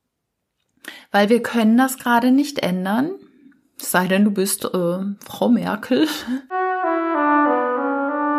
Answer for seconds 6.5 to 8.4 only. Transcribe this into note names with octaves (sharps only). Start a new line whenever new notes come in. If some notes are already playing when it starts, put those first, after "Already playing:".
Already playing: F#4
E4
D4
B3
C#4
D4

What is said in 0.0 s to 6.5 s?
Weil wir können das gerade nicht ändern. Sei denn, du bist äh, Frau Merkel.